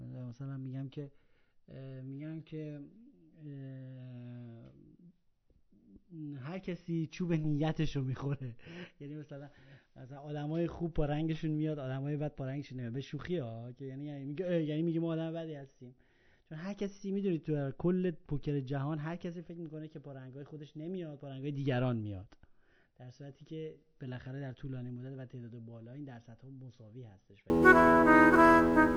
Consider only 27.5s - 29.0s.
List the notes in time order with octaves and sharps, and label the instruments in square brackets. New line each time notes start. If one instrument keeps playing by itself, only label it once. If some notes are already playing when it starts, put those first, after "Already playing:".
Already playing: [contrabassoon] E2
[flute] F#4
E4
D#4
F#4
E4
D#4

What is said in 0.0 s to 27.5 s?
مثلا میگم که میگم که هر کسی چوب نیتش رو می‌خوره. یعنی مثلا مثلا آدمای خوب با رنگشون میاد آدمای بد با رنگشون نمیاد به شوخی ها که یعنی میگه یعنی میگه ما آدم بدی هستیم. چون هر کسی می‌دونید تو کل پوکر جهان هر کسی فکر می‌کنه که با رنگای خودش نمیاد با رنگای دیگران میاد. در صورتی که بالاخره در طولانی مدت و تعداد بالا این درصدها مساوی هستش و